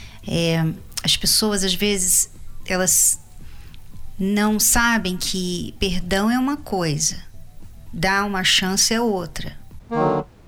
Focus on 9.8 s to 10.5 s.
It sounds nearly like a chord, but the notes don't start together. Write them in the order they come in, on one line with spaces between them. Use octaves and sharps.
A#3 D#3 F#3 D3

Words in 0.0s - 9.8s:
é, as pessoas às vezes elas não sabem que perdão é uma coisa, dar uma chance é outra.